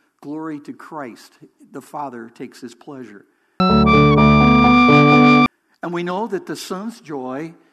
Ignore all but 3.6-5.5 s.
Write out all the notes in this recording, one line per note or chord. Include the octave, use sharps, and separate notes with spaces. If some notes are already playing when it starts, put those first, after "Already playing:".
Already playing: F#3 E6
D2
D6
D3
C#6
D2 D6
B3
B3
D3
B3